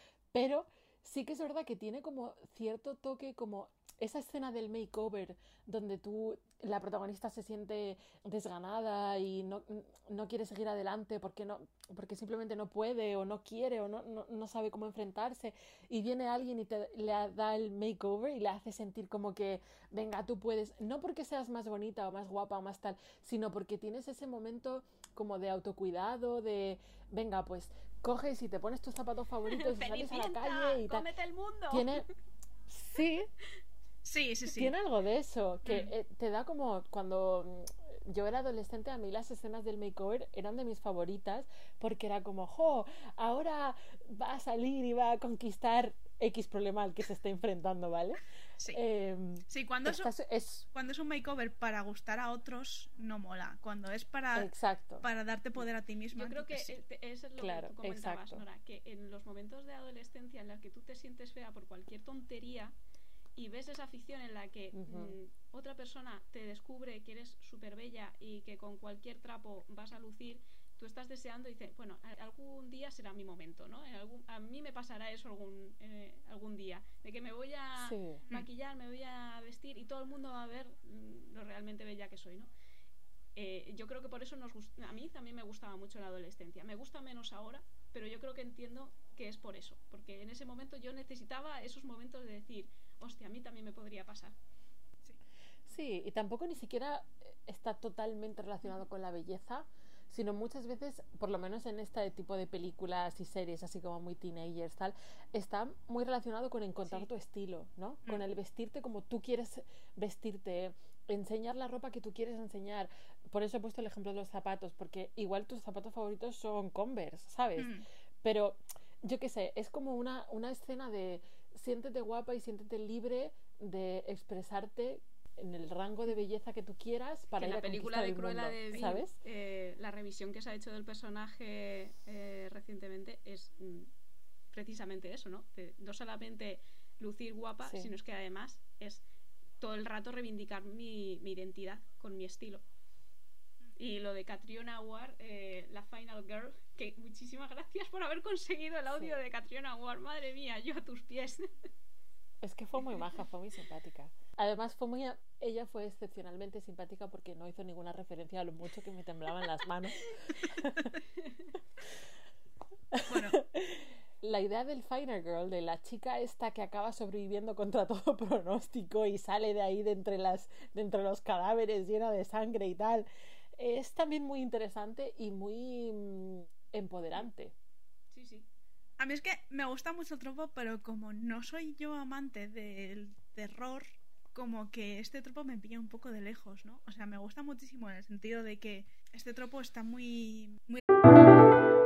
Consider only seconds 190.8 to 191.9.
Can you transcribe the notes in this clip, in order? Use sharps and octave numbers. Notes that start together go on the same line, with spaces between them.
G4
B2 B3 D4 E4
E4
G4
A4
B4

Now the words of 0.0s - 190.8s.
pero sí que es verdad que tiene como cierto toque como esa escena del makeover donde tú, la protagonista se siente desganada y no, no quiere seguir adelante porque, no, porque simplemente no puede o no quiere o no, no, no sabe cómo enfrentarse. Y viene alguien y te le da el makeover y le hace sentir como que, venga, tú puedes, no porque seas más bonita o más guapa o más tal, sino porque tienes ese momento como de autocuidado, de, venga, pues coges y te pones tus zapatos favoritos y sales a la calle y tal. cómete el mundo. Tiene, sí, Sí, sí, sí. tiene algo de eso, que Mm. eh, te da como cuando mm, yo era adolescente, a mí las escenas del makeover eran de mis favoritas, porque era como, jo, ahora va a salir y va a conquistar X problema al que se está enfrentando, ¿vale? Sí. Em, Sí, cuando es, un- es cuando es un makeover para gustar a otros, no mola. Cuando es para, Exacto. para darte poder a ti misma. Yo creo que sí. eso es lo Claro, que tú comentabas, exacto. Nora, que en los momentos de adolescencia en los que tú te sientes fea por cualquier tontería y ves esa ficción en la que mm, otra persona te descubre que eres súper bella y que con cualquier trapo vas a lucir, tú estás deseando y dices, bueno, algún día será mi momento, ¿no? En algún, a mí me pasará eso algún, eh, algún día, de que me voy a Sí. maquillar, me voy a vestir y todo el mundo va a ver mm, lo realmente bella que soy, ¿no? Eh, yo creo que por eso nos gust- a mí también me gustaba mucho la adolescencia. Me gusta menos ahora, pero yo creo que entiendo que es por eso. Porque en ese momento yo necesitaba esos momentos de decir, hostia, a mí también me podría pasar. Sí, y tampoco ni siquiera eh, está totalmente relacionado con la belleza, sino muchas veces, por lo menos en este tipo de películas y series, así como muy teenagers, tal, está muy relacionado con encontrar tu estilo, ¿no? Con el vestirte como tú quieres vestirte, enseñar la ropa que tú quieres enseñar. Por eso he puesto el ejemplo de los zapatos, porque igual tus zapatos favoritos son Converse, ¿sabes? Mm. Pero yo qué sé, es como una, una escena de siéntete guapa y siéntete libre de expresarte en el rango de belleza que tú quieras para que ir la a película de el Cruella mundo, de Vil, ¿sabes? eh, la revisión que se ha hecho del personaje eh, recientemente es mm, precisamente eso, ¿no? De no solamente lucir guapa, Sí. sino es que además es todo el rato reivindicar mi, mi identidad con mi estilo. Y lo de Catriona Ward, eh, la Final Girl, que muchísimas gracias por haber conseguido el audio de Catriona Ward. Madre mía, yo a tus pies. Es que fue muy maja, fue muy simpática. Además, fue muy, ella fue excepcionalmente simpática porque no hizo ninguna referencia a lo mucho que me temblaban las manos. La idea del Finer Girl, de la chica esta que acaba sobreviviendo contra todo pronóstico y sale de ahí de entre, las, de entre los cadáveres llena de sangre y tal, es también muy interesante y muy mm, empoderante. Sí, sí. A mí es que me gusta mucho el tropo, pero como no soy yo amante del terror, como que este tropo me pilla un poco de lejos, ¿no? O sea, me gusta muchísimo en el sentido de que este tropo está muy, muy